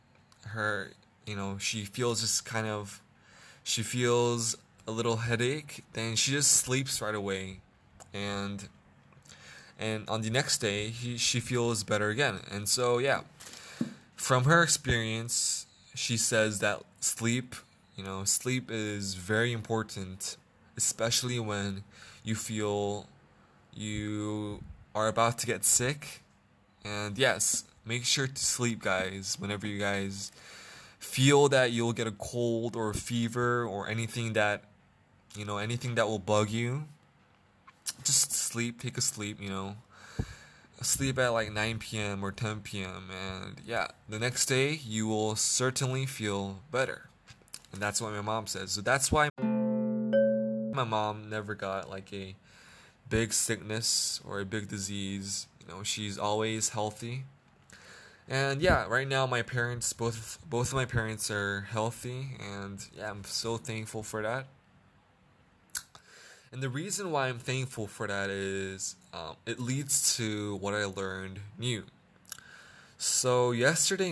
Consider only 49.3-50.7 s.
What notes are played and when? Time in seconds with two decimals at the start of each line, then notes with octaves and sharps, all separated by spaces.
49.38 C3 A3
50.13 C#5